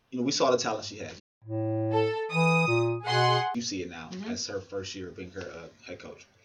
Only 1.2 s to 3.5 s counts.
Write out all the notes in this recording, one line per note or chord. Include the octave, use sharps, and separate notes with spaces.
A2
A4
E3 D#6
A#2
B2 G#4 F#5 C6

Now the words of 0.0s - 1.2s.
you know, we saw the talent she has.